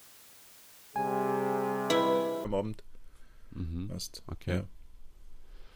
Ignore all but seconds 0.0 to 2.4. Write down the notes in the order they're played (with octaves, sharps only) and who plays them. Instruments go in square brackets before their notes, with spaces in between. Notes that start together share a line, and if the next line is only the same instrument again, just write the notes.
[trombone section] C3 G3 G#4 [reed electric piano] G#5
[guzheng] E4 [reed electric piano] B4